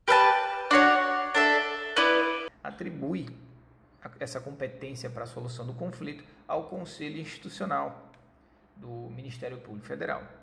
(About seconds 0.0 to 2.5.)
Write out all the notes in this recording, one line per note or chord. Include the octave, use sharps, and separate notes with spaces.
G4 B4 E5 A5
D4 F#4 C#5 F#5
D4 A4 E5
B3 E4 B4 D5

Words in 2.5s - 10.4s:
atribui essa competência para a solução do conflito ao Conselho Institucional do Ministério Público Federal,